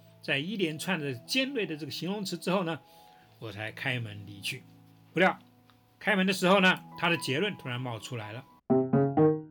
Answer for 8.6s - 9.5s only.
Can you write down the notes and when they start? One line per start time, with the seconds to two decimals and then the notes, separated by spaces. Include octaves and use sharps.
8.70 C3
8.93 C#3
9.17 D#3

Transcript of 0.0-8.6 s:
在一连串的尖锐的这个形容词之后呢，我才开门离去。不料开门的时候呢，他的结论突然冒出来了：